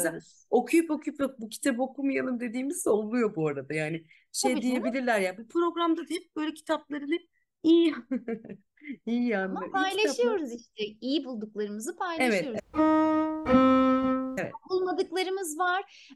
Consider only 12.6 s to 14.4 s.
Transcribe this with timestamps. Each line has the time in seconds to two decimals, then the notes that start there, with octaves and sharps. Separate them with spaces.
12.74 D#4
13.46 C4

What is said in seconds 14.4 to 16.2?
evet Bulmadıklarımız var.